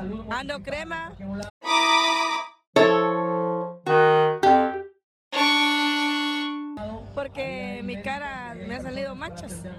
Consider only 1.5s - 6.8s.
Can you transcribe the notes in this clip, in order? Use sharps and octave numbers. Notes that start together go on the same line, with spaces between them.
E4 A#5 B5 D6 D#6
F3 E4 A4 C#5
D#3 F#4
F2 G4
D4 C#6